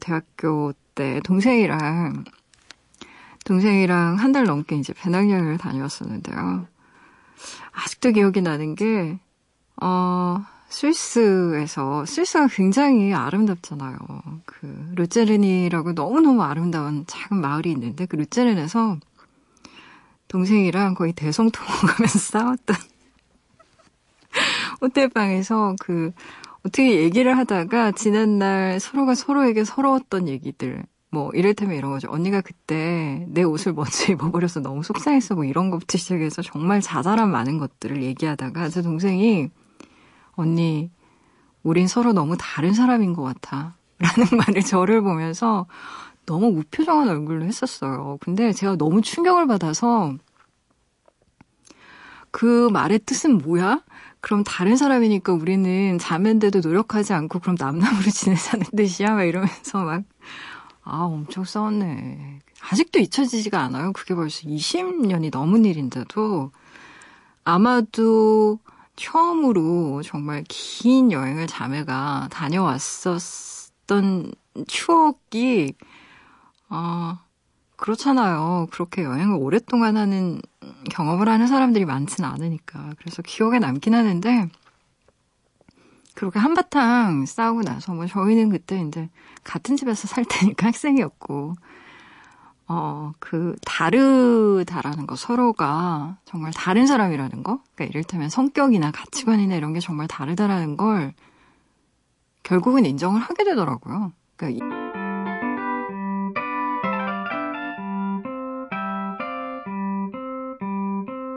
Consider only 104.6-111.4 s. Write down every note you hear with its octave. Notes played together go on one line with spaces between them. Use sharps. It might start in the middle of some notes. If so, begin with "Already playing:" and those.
Already playing: B3 D4
F4 A4
G3 F4 A4
F4 A4
B3 D4
G4 B4
G3
B3 D4 B4 D5
G3 C5 E5
A5
G5
D5 F5
F5
B3 D4 E5 G5
F5 A5
G3
C4
G3 E5 G5
C4 D5 F5
G3
C4
G3
C4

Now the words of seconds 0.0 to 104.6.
대학교 때 동생이랑 동생이랑 한달 넘게 이제 배낭여행을 다녀왔었는데요. 아직도 기억이 나는 게, 어, 스위스에서, 스위스가 굉장히 아름답잖아요. 그, 루제른이라고 너무너무 아름다운 작은 마을이 있는데, 그 루제른에서 동생이랑 거의 대성통하면서 싸웠던 호텔방에서 그, 어떻게 얘기를 하다가 지난날 서로가 서로에게 서러웠던 얘기들, 뭐 이를테면 이런 거죠. 언니가 그때 내 옷을 먼저 입어버려서 너무 속상했어. 뭐 이런 것부터 시작해서 정말 자잘한 많은 것들을 얘기하다가 제 동생이 언니 우린 서로 너무 다른 사람인 것 같아. 라는 말을 저를 보면서 너무 무표정한 얼굴로 했었어요. 근데 제가 너무 충격을 받아서 그 말의 뜻은 뭐야? 그럼 다른 사람이니까 우리는 자매인데도 노력하지 않고 그럼 남남으로 지내자는 뜻이야? 막 이러면서 막, 아, 엄청 싸웠네. 아직도 잊혀지지가 않아요. 그게 벌써 20년이 넘은 일인데도 아마도 처음으로 정말 긴 여행을 자매가 다녀왔었던 추억이, 아, 그렇잖아요. 그렇게 여행을 오랫동안 하는 경험을 하는 사람들이 많지는 않으니까. 그래서 기억에 남긴 하는데, 그렇게 한바탕 싸우고 나서, 뭐, 저희는 그때 이제 같은 집에서 살 때니까 학생이었고, 어, 그, 다르다라는 거, 서로가 정말 다른 사람이라는 거, 그러니까 이를테면 성격이나 가치관이나 이런 게 정말 다르다라는 걸 결국은 인정을 하게 되더라고요. 그러니까